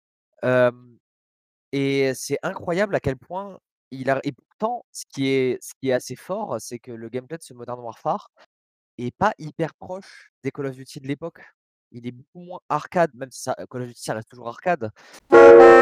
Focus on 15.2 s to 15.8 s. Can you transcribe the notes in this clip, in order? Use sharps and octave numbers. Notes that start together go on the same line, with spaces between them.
C#4 F4 A#4 C#5 E5
C4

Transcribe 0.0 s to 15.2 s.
Euh, et c'est incroyable à quel point il a. Et pourtant, ce qui est, ce qui est assez fort, c'est que le gameplay de ce Modern Warfare est pas hyper proche des Call of Duty de l'époque. Il est beaucoup moins arcade, même si ça, Call of Duty ça reste toujours arcade.